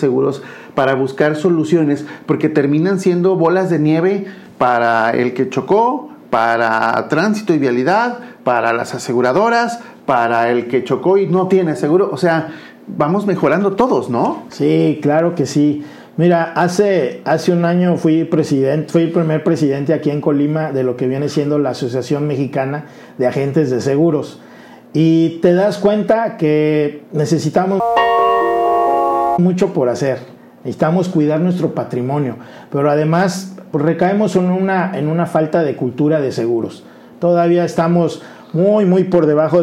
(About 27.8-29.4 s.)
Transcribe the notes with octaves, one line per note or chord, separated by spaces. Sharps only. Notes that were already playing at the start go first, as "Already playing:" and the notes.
Already playing: A#3
G3 A#5 C#6
G3
F4
G#3
C#4
F4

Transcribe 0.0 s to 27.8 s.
seguros para buscar soluciones, porque terminan siendo bolas de nieve para el que chocó, para tránsito y vialidad, para las aseguradoras, para el que chocó y no tiene seguro. O sea, vamos mejorando todos, ¿no? Sí, claro que sí. Mira, hace, hace un año fui presidente, fui el primer presidente aquí en Colima de lo que viene siendo la Asociación Mexicana de Agentes de Seguros. Y te das cuenta que necesitamos